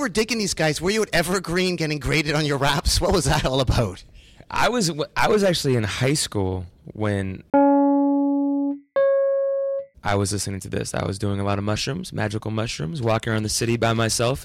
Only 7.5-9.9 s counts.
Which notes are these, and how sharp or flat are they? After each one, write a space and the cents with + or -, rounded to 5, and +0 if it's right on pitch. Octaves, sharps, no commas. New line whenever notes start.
C#4 +25
C#5 -20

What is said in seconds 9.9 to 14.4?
I was listening to this. I was doing a lot of mushrooms, magical mushrooms, walking around the city by myself